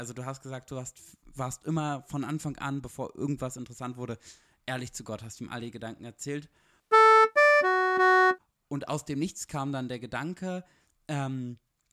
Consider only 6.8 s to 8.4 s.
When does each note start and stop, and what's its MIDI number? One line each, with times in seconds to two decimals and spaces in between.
6.92 7.24 69
7.36 7.60 74
7.63 7.97 66
7.98 8.30 66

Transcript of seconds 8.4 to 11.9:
Und aus dem Nichts kam dann der Gedanke, ähm,